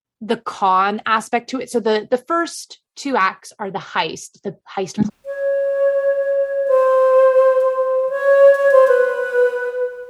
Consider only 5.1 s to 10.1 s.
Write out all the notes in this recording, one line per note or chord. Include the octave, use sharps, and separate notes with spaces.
C#5
C5
C5
C#5
C#5
C5
B4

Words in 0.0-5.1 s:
the con aspect to it. So the the first two acts are the heist, the heist mm-hmm.